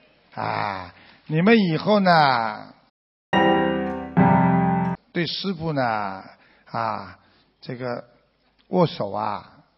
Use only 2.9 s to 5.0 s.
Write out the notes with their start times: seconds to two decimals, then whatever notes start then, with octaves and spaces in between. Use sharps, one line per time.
3.33 E2 G3 C4 G4 A#6 F7
4.17 F2 C3 G3